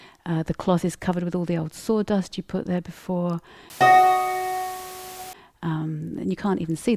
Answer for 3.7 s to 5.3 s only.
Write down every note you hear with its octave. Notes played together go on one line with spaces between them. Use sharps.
F#4 D#5